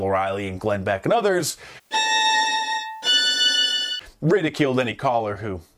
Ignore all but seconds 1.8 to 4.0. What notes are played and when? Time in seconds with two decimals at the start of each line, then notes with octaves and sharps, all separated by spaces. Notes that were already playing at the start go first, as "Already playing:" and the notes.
1.92 A5 A#6
3.04 F#6 A6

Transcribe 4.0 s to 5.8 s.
ridiculed any caller who